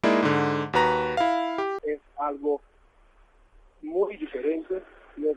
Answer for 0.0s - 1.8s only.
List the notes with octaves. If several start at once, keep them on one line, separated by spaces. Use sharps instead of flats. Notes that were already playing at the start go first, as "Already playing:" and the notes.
G#3 A#3 D#4 E4 D5
G#2 D3
D#2 F#4 B4 A#5 A#6
E4 F5
G4